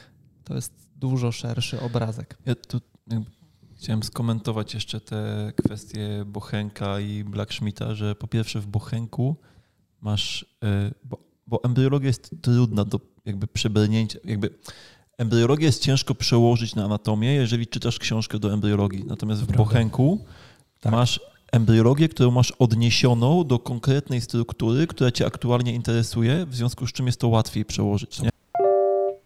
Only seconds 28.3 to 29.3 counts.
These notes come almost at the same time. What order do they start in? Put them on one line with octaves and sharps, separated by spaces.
F5 G4 D5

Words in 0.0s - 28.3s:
To jest dużo szerszy obrazek. Ja tu chciałem skomentować jeszcze te kwestie Bochenka i Blackschmidta, że po pierwsze w Bochenku masz, y, bo, bo embryologia jest trudna do jakby przebrnięcia, jakby embryologię jest ciężko przełożyć na anatomię, jeżeli czytasz książkę do embryologii. Natomiast w Prawda. Bochenku Tak. masz embryologię, którą masz odniesioną do konkretnej struktury, która cię aktualnie interesuje, w związku z czym jest to łatwiej przełożyć, To nie?